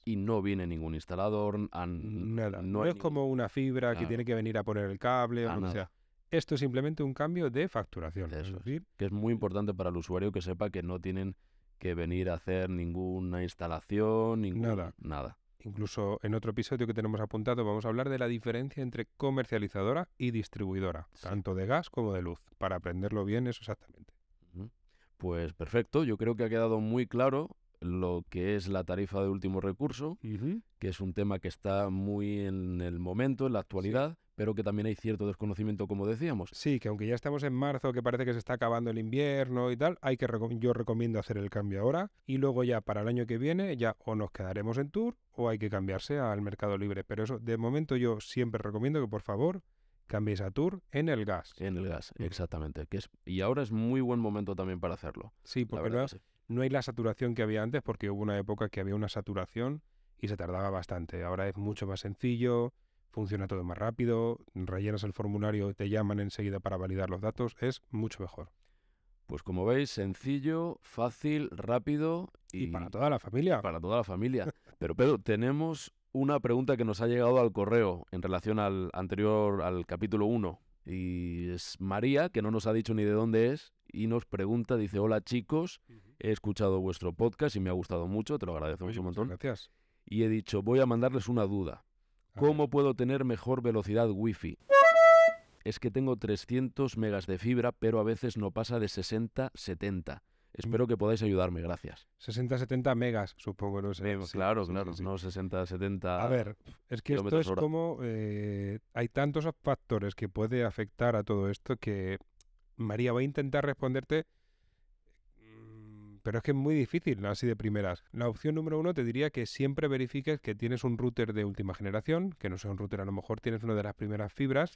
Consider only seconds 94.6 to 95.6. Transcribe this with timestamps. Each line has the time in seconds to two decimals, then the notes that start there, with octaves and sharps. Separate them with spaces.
94.71 C#5
94.83 E5
94.95 E5